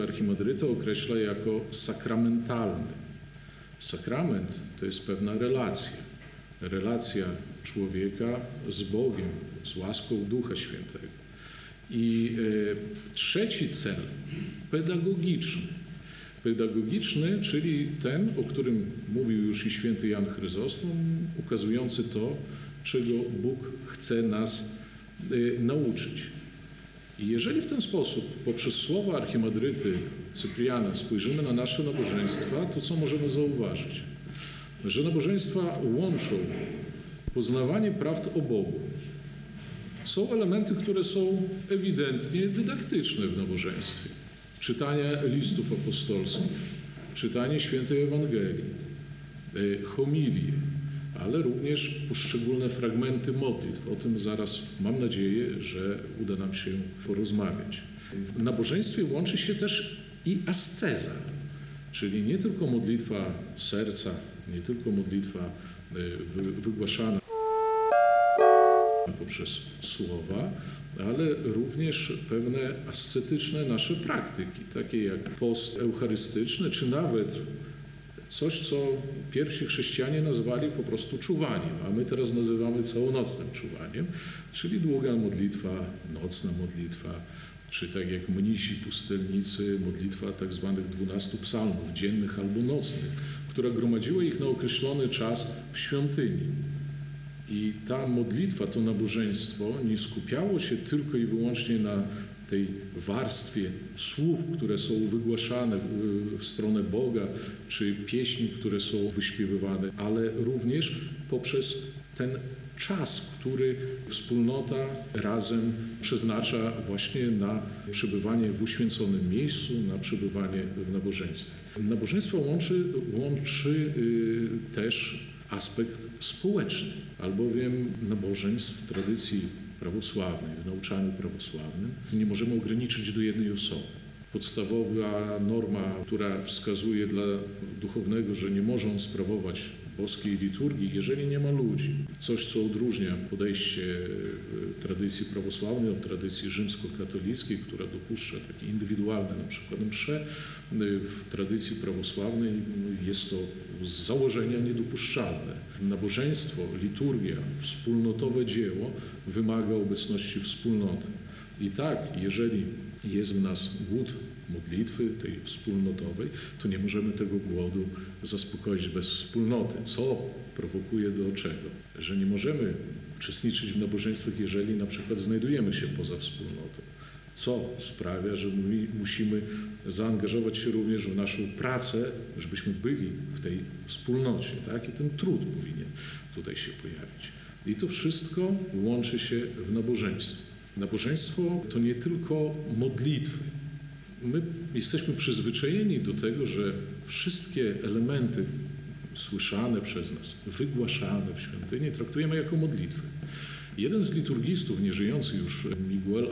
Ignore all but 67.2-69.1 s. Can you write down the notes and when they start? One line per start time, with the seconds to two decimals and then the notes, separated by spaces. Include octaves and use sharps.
67.30 A4
67.92 D5 F5
68.38 F#4 A4 D5 F5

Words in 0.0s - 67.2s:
archimadryta określa jako sakramentalny. Sakrament to jest pewna relacja. Relacja człowieka z Bogiem, z łaską Ducha Świętego. I e, trzeci cel, pedagogiczny. Pedagogiczny, czyli ten, o którym mówił już i święty Jan Chryzostom, ukazujący to, czego Bóg chce nas e, nauczyć. I jeżeli w ten sposób, poprzez słowa archimadryty Cypriana, spojrzymy na nasze nabożeństwa, to co możemy zauważyć? Że nabożeństwa łączą poznawanie prawd o Bogu. Są elementy, które są ewidentnie dydaktyczne w nabożeństwie. Czytanie listów apostolskich, czytanie świętej Ewangelii, homilie, ale również poszczególne fragmenty modlitw. O tym zaraz mam nadzieję, że uda nam się porozmawiać. W nabożeństwie łączy się też i asceza, Czyli nie tylko modlitwa serca, nie tylko modlitwa wygłaszana